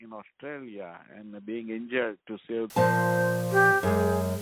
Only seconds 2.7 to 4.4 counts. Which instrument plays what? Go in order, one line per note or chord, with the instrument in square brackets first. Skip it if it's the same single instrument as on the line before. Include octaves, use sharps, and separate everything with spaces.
[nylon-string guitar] A#2 F3 A5 [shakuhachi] C5
[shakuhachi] G4
[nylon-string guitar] F#2 G#3 [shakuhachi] G#4